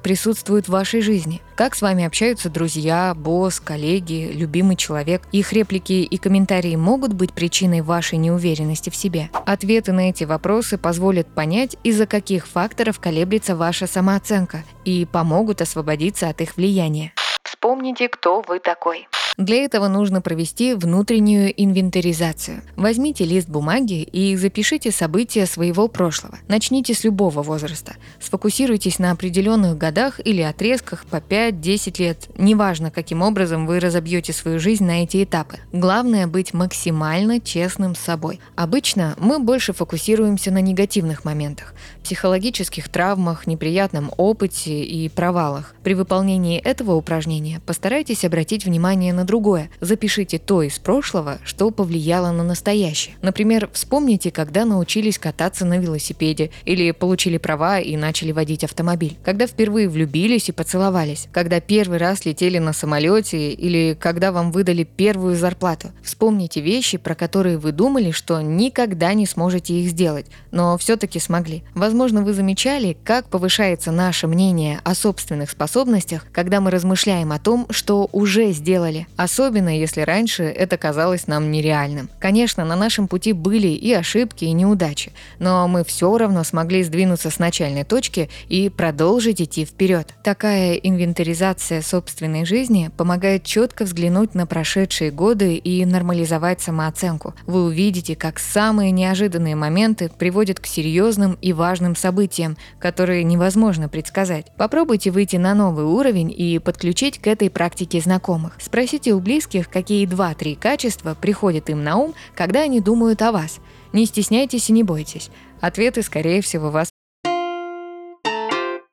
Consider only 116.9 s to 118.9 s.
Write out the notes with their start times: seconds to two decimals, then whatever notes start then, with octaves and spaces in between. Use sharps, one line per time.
117.25 F4
118.25 A3 A5 A#5
118.51 F4 G4 C5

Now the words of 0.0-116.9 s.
присутствуют в вашей жизни? Как с вами общаются друзья, босс, коллеги, любимый человек? Их реплики и комментарии могут быть причиной вашей неуверенности в себе? Ответы на эти вопросы позволят понять, из-за каких факторов колеблется ваша самооценка и помогут освободиться от их влияния. Вспомните, кто вы такой. Для этого нужно провести внутреннюю инвентаризацию. Возьмите лист бумаги и запишите события своего прошлого. Начните с любого возраста. Сфокусируйтесь на определенных годах или отрезках по 5-10 лет. Неважно, каким образом вы разобьете свою жизнь на эти этапы. Главное быть максимально честным с собой. Обычно мы больше фокусируемся на негативных моментах, психологических травмах, неприятном опыте и провалах. При выполнении этого упражнения постарайтесь обратить внимание на другое. Запишите то из прошлого, что повлияло на настоящее. Например, вспомните, когда научились кататься на велосипеде или получили права и начали водить автомобиль. Когда впервые влюбились и поцеловались. Когда первый раз летели на самолете или когда вам выдали первую зарплату. Вспомните вещи, про которые вы думали, что никогда не сможете их сделать, но все-таки смогли. Возможно, вы замечали, как повышается наше мнение о собственных способностях, когда мы размышляем о том, что уже сделали. Особенно, если раньше это казалось нам нереальным. Конечно, на нашем пути были и ошибки, и неудачи, но мы все равно смогли сдвинуться с начальной точки и продолжить идти вперед. Такая инвентаризация собственной жизни помогает четко взглянуть на прошедшие годы и нормализовать самооценку. Вы увидите, как самые неожиданные моменты приводят к серьезным и важным событиям, которые невозможно предсказать. Попробуйте выйти на новый уровень и подключить к этой практике знакомых. Спросите Спросите у близких, какие два-три качества приходят им на ум, когда они думают о вас. Не стесняйтесь и не бойтесь. Ответы, скорее всего, вас